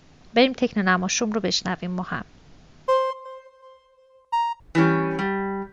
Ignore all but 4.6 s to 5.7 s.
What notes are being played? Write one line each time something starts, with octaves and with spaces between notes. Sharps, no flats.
E3 G3 C#4 G4
G3